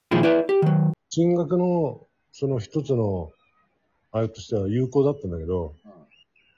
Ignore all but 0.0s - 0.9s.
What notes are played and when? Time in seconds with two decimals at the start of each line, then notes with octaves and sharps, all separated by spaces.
0.11 A#2 D#3 F3 G#3 E4 F4
0.23 E4 B4 D5 E5
0.49 G4
0.62 D#3 F#3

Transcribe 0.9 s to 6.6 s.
金額の、その一つの、あれとしては有効だったんだけど、